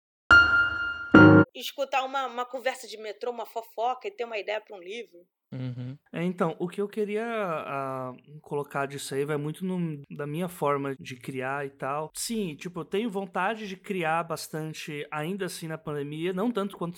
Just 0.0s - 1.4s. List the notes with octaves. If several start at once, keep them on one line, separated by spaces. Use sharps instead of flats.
F6
G#2 D#3 F#3 F6